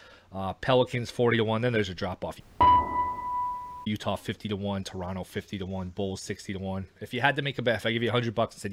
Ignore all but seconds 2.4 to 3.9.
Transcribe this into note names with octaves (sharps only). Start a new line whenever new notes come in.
B5